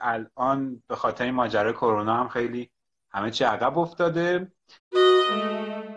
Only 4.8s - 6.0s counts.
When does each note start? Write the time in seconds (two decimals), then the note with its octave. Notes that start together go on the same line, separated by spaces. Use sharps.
4.93 F#4 B4 D#5
5.29 G#3 A3